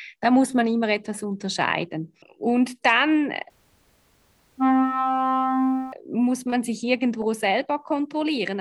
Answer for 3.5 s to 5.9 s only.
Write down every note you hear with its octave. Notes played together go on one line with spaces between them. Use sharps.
C4